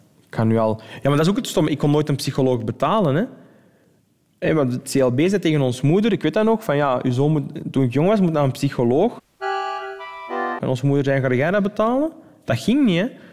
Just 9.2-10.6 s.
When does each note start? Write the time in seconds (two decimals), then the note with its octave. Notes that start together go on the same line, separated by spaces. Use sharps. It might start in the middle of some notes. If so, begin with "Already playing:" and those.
9.42 G4 E5 G#5 F6 F#6
9.99 E5 B5 D6
10.29 B3 F4 G4 D5 D#5 A5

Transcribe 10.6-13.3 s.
En onze moeder zei, ga jij dat betalen? Dat ging niet, hè.